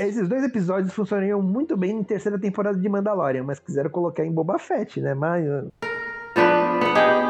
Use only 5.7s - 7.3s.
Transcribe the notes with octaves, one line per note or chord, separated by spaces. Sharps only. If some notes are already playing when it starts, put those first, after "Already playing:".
A#4
F3 B3 D4 B4
B3 F#5
D#4 G4 G#4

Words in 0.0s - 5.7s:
É, esses dois episódios funcionariam muito bem em terceira temporada de Mandalorian, mas quiseram colocar em Boba Fett, né? Mas